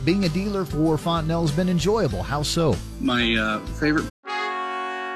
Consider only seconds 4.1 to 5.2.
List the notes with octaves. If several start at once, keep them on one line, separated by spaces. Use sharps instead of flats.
A#3 C#4 F#4 G#4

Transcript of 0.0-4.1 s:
being a dealer for Fontanelle has been enjoyable. How so? My uh, favorite